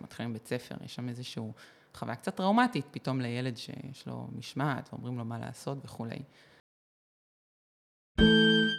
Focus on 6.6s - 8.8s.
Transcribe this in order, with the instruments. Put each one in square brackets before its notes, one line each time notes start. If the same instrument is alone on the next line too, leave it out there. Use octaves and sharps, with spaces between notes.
[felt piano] E3 A4 [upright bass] A3 [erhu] G6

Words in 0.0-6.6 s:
מתחילים בית ספר, יש שם איזושהי חוויה קצת טראומטית, פתאום לילד שיש לו משמעת, ואומרים לו מה לעשות וכולי.